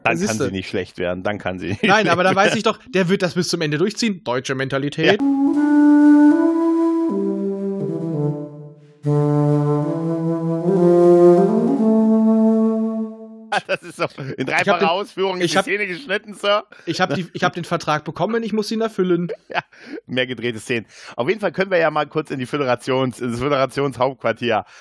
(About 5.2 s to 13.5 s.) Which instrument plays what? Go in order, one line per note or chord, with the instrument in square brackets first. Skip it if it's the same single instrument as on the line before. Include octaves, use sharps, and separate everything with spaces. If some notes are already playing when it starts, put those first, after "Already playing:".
Already playing: [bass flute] C#4
E4
D4
E4
G3
D3
E3
E3
D3
D3
E3
F3
G3
F3
G3
A3
A#3
C#4
A3